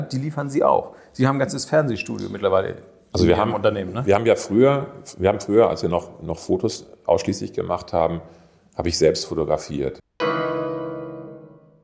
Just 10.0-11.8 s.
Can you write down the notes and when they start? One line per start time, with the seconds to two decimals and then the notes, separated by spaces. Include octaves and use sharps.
10.20 C#2 D#3 E3 B4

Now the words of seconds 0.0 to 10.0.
Die liefern Sie auch. Sie haben ein ganzes Fernsehstudio mittlerweile Also wir haben, Unternehmen, ne? wir haben ja früher, wir haben früher, als wir noch, noch Fotos ausschließlich gemacht haben, habe ich selbst fotografiert.